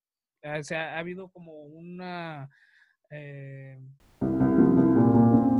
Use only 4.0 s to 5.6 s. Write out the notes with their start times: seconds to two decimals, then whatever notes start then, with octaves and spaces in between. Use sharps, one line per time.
4.21 C2
4.40 C2
4.58 F3
4.77 C2
4.96 A#2
5.14 A#2
5.33 C4